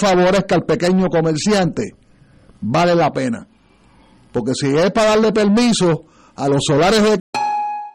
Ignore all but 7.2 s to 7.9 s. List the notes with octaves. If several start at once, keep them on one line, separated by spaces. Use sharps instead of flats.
G#5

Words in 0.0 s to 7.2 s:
favorezca al pequeño comerciante vale la pena. Porque si es para darle permiso a los solares de